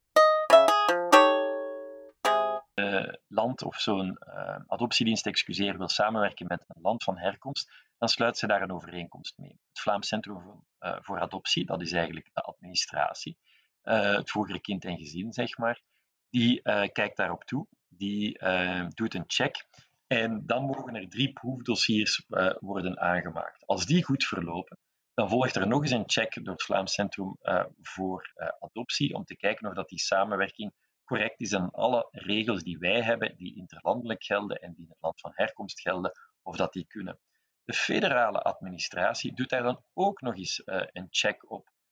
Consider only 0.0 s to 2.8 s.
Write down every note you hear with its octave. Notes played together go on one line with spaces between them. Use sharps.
D#5
C#3 E5
G#4
F3
D#4 G4 A4 C#5
C3 G#3 G#4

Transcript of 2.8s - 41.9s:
land of zo'n adoptiedienst, excuseer, wil samenwerken met een land van herkomst, dan sluit ze daar een overeenkomst mee. Het Vlaams Centrum voor Adoptie, dat is eigenlijk de administratie, het vroegere kind en gezin, zeg maar, die kijkt daarop toe, die doet een check en dan mogen er drie proefdossiers uh, worden aangemaakt. Als die goed verlopen, dan volgt er nog eens een check door het Vlaams Centrum uh, voor uh, Adoptie om te kijken of dat die samenwerking correct is en alle regels die wij hebben, die interlandelijk gelden en die in het land van herkomst gelden, of dat die kunnen. De federale administratie doet daar dan ook nog eens een check op.